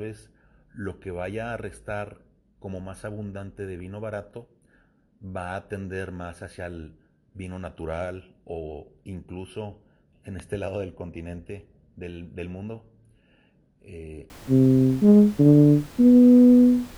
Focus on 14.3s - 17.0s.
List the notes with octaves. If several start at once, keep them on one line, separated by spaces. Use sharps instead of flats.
C3
G#3
D3
B3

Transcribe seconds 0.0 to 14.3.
vez lo que vaya a restar como más abundante de vino barato va a tender más hacia el vino natural o incluso en este lado del continente del, mundo eh,